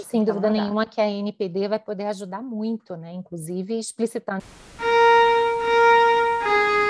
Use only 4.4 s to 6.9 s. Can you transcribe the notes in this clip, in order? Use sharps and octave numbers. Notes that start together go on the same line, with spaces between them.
A#4
A#4
G#4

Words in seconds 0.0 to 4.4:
sem dúvida nenhuma que a NPD vai poder ajudar muito, né? Inclusive explicitando,